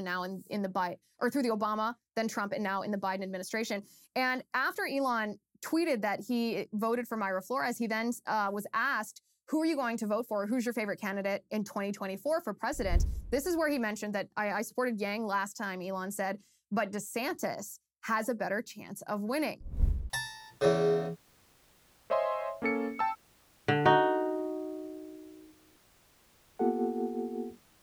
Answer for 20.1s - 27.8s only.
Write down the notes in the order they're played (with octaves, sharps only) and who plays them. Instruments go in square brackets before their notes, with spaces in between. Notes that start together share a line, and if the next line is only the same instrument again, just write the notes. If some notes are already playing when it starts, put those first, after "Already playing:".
[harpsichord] A5 A#5
E2 C#3
[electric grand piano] C5 C#5 D#5 E5 G#5 C6
A#3 C#4 A4 C#7
G5 A5 E6
[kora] D3
D#4 F#4
[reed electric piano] A#3 B3 F4 G4 A4 F#5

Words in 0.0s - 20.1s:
and now in in the Biden or through the Obama then Trump and now in the Biden administration. And after Elon tweeted that he voted for Mayra Flores, he then uh, was asked who are you going to vote for? Who's your favorite candidate in 2024 for president? This is where he mentioned that I, I supported Yang last time, Elon said, but DeSantis has a better chance of winning.